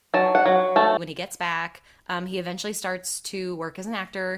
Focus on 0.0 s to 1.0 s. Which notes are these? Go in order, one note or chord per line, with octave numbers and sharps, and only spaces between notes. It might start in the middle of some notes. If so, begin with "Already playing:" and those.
F#3 A5
F#5
F#3
A3 A5